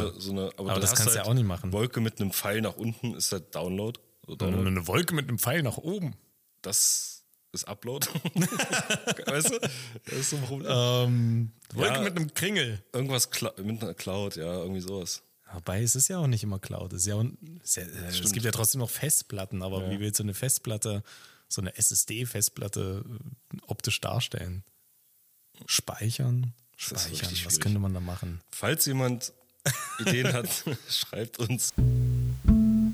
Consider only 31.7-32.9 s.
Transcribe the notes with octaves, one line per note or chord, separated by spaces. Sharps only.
B1
E1 A3